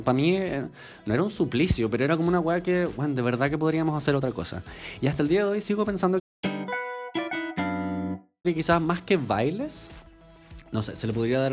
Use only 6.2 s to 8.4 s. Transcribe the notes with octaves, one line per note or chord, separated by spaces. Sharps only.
D3 G3 B3 D#4
B4 F#5
E4 F4 D5
D#4 E4 F#5
F#2 B3 D4 F5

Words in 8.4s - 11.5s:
que quizás más que bailes, no sé, se le podría dar